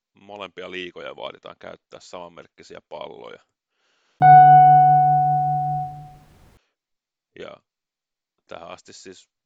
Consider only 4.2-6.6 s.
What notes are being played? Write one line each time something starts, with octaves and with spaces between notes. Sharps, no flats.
D3 F#5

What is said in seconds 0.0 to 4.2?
molempia liikoja vaaditaan käyttää samanmerkkisiä palloja.